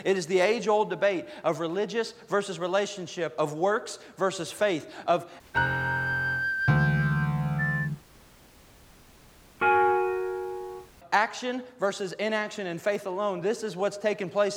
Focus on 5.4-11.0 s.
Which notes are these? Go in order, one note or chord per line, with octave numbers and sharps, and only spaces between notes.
F1 A#5 F#6 G6
D2 D3 E3 G#3
A6
F#4 A#4 G#5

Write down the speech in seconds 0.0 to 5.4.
It is the age old debate of religious versus relationship, of works versus faith, of